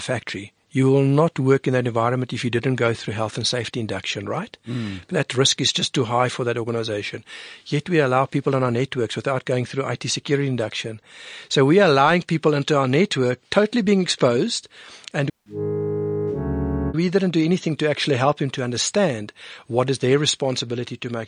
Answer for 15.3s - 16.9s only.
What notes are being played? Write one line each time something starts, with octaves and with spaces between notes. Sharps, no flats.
G#2 D#3 G#3
D2 C#3 F#3 A3 C#4